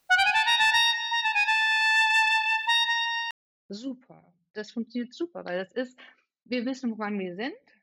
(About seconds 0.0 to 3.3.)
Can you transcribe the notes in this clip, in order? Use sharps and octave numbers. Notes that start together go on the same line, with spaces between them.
F#5
G5
G#5
A5
A#5
A5
A#5
A#5
A5
G#5
A5
A#5
A#5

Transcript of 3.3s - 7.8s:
super. Das funktioniert super, weil das ist, wir wissen, woran wir sind.